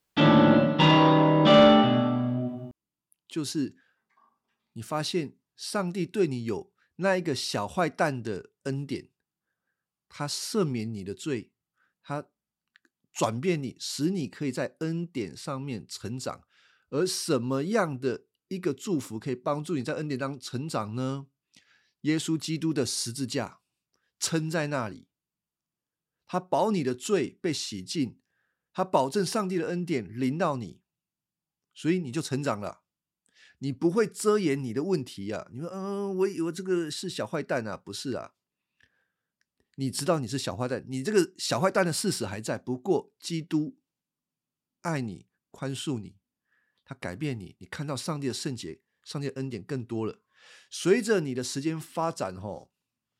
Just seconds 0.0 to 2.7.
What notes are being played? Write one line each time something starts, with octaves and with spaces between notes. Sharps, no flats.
D#2 A2 D3 F3 C#4 D4
D#3 F#3 G3 C#4 B4 A#5
A3 D4 G4 D5
B2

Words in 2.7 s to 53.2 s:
就是你发现上帝对你有那一个小坏蛋的恩典，他赦免你的罪，他转变你，使你可以在恩典上面成长。而什么样的？一个祝福可以帮助你在恩典当中成长呢？耶稣基督的十字架撑在那里，他保你的罪被洗净，他保证上帝的恩典临到你，所以你就成长了。你不会遮掩你的问题啊！你说，嗯，我以为这个是小坏蛋啊，不是啊？你知道你是小坏蛋，你这个小坏蛋的事实还在，不过基督爱你，宽恕你。他改变你，你看到上帝的圣洁、上帝的恩典更多了。随着你的时间发展，吼，